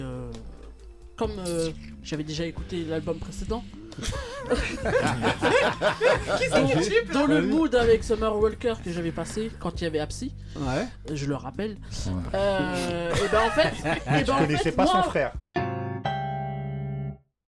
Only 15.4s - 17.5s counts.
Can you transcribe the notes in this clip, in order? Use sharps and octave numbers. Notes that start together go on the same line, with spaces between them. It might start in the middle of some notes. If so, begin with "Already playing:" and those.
G#2 C3 F#3 F4
C#2 C#3 G3 E5 G5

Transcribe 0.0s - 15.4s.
euh, comme euh, j'avais déjà écouté l'album précédent. Dans, dans le mood avec Summer Walker que j'avais passé quand il y avait Apsy, Ouais. je le rappelle. Euh, et ben en fait, et ben en connaissais fait, pas moi, son frère.